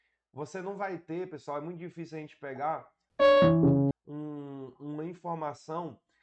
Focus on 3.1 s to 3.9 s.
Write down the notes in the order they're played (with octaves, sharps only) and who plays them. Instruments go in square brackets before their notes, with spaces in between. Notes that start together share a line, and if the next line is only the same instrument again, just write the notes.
[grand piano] D4 [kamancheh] C#5
[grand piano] E3
C#3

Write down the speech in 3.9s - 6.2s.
um, uma informação